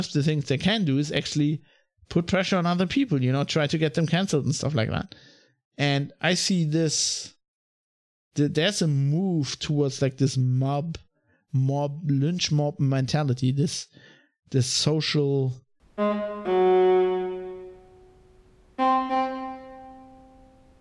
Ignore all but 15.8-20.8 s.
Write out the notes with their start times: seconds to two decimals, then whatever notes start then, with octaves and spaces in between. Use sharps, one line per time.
15.98 G#3
16.45 F#3
18.79 C4
19.10 C4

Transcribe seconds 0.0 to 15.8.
of the things they can do is actually put pressure on other people, you know, try to get them canceled and stuff like that. And I see this, there's a move towards like this mob, mob, lynch mob mentality, this, this social